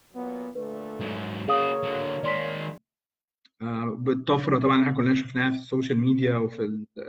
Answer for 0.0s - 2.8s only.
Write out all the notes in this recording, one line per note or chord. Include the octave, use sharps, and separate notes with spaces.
A#2 F#3 B3
A#2 D3 A3 B4
G#2 F#3
C#3 A#3 F#4 G#4 C#5 F5 D#6
D3 F#3
D#3 G#3 D5 C6 B6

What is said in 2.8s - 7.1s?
بالطفرة طبعا إحنا كلنا شفناها في ال social media وفي